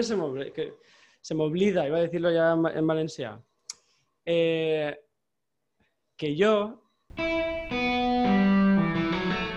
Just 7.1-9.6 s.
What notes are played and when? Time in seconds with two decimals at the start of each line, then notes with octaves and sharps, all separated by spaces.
7.19 E4
7.71 B3
8.24 G3
8.77 E3
8.95 E3
9.12 F#3
9.30 A3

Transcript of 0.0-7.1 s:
se me, que se me olvida, iba a decirlo ya en, Valencia. Eh, que yo,